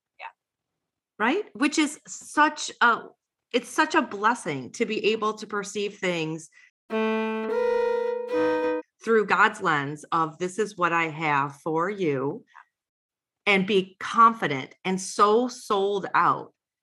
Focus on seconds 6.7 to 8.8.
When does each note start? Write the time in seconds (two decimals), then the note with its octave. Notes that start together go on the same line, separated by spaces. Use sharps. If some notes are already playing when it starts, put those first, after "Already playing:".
6.90 A3
7.50 A#4 B4
8.29 D#4 B4